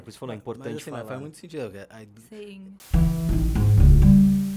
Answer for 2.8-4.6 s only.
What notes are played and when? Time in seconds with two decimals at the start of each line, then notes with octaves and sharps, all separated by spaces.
2.94 E3
3.29 A1 D#3
3.55 G#2
3.77 D1 C#2
4.02 G3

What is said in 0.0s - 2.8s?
Por isso falou, é importante mas, assim, falar. faz muito sentido. Sim.